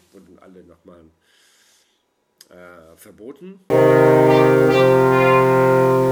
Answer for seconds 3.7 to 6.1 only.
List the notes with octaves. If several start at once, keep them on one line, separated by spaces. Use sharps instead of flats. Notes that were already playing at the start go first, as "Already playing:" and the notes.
Already playing: C3 D#3
G4
C3 F3 G4
F4